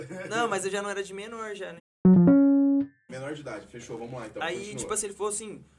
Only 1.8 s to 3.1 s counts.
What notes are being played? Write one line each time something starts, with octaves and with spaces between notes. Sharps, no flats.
F#3
F3
C#4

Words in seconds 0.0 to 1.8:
Não, mas eu já não era de menor já, né?